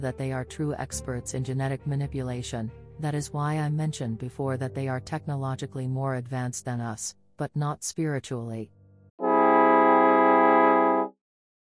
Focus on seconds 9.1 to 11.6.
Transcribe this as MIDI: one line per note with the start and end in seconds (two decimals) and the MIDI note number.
9.22 11.02 55
9.22 11.02 60
9.22 11.02 64
9.22 11.02 68